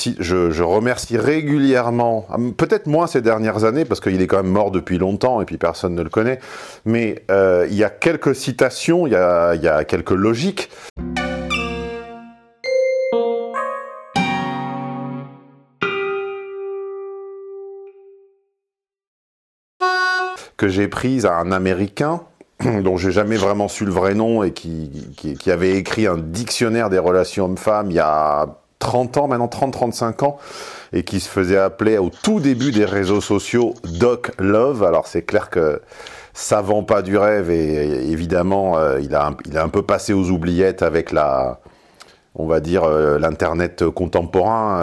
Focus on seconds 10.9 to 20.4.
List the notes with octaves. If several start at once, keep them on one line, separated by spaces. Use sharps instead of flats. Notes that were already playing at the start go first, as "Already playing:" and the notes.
C#2 F3 B3
C4 D5 F#5
A#3 D6 E7
B4 C5 C7
A#3
C5 C#5 D#5
C#3 F#3 B3 G5 A#5
G4 D#6 F6
F#4